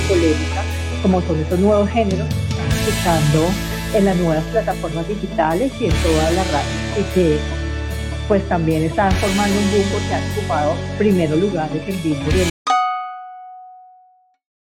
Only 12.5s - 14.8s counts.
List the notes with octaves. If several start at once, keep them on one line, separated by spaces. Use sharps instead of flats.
F#5 D#6